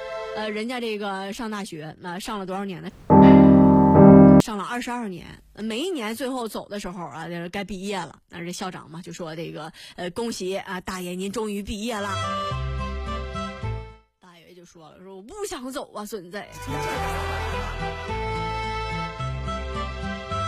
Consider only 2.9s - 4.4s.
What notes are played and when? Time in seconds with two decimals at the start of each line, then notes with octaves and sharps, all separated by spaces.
3.10 F2 D#3 G3
3.94 F2 D#3 G3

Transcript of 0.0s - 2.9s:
呃，人家这个上大学，那上了多少年呢？